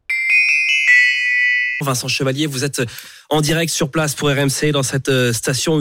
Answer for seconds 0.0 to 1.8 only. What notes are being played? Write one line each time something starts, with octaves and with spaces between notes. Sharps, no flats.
C7 D7
C#7 D#7
D7 E7
E7 F#7
B6 C#7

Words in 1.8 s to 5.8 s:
Vincent Chevalier, vous êtes en direct sur place pour RMC dans cette euh, station.